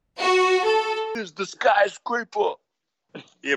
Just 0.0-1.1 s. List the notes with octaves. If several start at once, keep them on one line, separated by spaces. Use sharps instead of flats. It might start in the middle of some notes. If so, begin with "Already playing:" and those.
F#4
A4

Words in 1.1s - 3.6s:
is the skyscraper. Yeah,